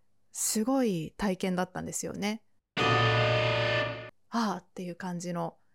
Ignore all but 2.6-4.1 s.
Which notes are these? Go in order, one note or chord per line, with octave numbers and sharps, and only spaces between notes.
B1 A#2 D3 D4 D#5